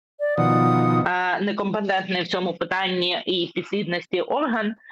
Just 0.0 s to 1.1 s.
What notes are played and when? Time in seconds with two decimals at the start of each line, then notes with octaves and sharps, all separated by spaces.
0.18 D5
0.38 B2 D#3 F3 F#5 D#6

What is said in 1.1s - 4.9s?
некомпетентний в цьому питанні і підслідності орган,